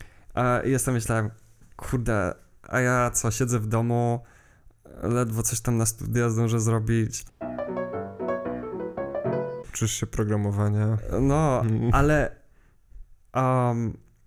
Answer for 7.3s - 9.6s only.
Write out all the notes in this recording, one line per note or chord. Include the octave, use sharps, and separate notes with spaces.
B1 E5
D5
B2 F#3
C#5
G2 A4
F#3 B3 E4
C#5
B1 B4
A4
A2 F#3
B4
C#2 C#5
D5
C#3 F#3 A3 E4
B4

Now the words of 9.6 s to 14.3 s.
Uczysz się programowania. No, Mm. ale um,